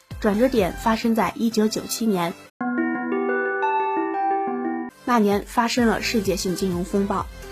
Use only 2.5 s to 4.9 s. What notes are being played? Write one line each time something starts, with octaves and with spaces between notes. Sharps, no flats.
B3
E4
B3
G4
B4
G4
A5
G4
E4
G5
G4
B3
E4